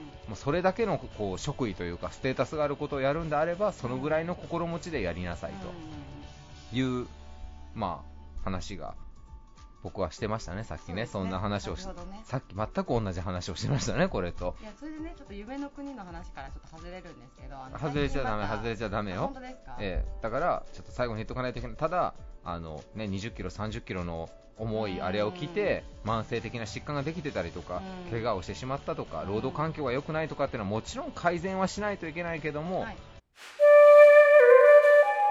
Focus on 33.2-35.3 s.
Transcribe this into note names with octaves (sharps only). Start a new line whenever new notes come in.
D5
B4
C5
D5
D5
G#5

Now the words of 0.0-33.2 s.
もうそれだけのこう職位というかステータスがあることをやるんであればそのぐらいの心持ちでやりなさいという、まあ、話が僕はしてましたね、さっきね、ね。そんな話をしね。さっき全く同じ話をしてましたね、これと。いやそれでねちょっと夢の国の話からちょっと外れるんですけど外れちゃダメ、最近また外れちゃダメよ。本。当ですか、ええだから、ちょっと最後に言っとかないといけない、ただ、あのね、20キロ、30キロの重いあれを着て、慢性的な疾患ができてたりとか、うん。怪我をしてしまったとか、うん。労働環境が良くないとかっていうのはもちろん改善はしないといけないけども、はい。